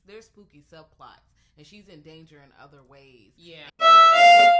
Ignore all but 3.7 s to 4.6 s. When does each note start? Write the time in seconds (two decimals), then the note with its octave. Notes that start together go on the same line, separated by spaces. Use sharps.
3.81 E5
4.14 F5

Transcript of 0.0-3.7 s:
there's spooky subplots and she's in danger in other ways Yeah.